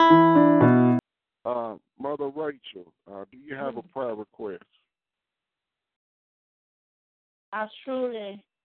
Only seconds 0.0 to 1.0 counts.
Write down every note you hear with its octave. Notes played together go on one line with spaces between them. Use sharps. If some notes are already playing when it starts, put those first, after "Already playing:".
Already playing: E4
E3
D4
B2